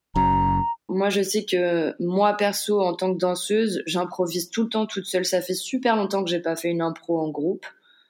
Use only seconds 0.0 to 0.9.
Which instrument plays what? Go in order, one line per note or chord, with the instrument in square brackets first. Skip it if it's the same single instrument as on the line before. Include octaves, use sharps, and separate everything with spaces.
[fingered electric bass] F#1 F#2 [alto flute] A#5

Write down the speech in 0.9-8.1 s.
Moi, je sais que moi, perso, en tant que danseuse, j'improvise tout le temps toute seule. Ça fait super longtemps que j'ai pas fait une impro en groupe